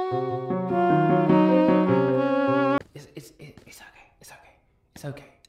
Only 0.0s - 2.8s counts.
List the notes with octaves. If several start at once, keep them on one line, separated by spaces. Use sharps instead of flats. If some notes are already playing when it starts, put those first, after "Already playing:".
Already playing: F#4
C3
C3
F#3
F#3 F4
D#3
F#3
F#3 D#4
C4
F#3
C3 C#4
C4
C#4
C4
C3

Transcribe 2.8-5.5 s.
It's, it's, it's okay, it's okay, it's okay.